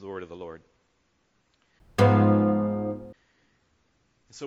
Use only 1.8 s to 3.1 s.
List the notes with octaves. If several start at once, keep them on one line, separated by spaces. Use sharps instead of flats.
G#2 F3 B3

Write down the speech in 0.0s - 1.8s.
the word of the Lord.